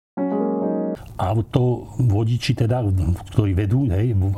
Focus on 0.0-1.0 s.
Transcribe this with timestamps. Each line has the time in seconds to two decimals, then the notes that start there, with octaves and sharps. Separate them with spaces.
0.17 F#3 C#4
0.31 G#3
0.40 A#3
0.62 F#3 D#4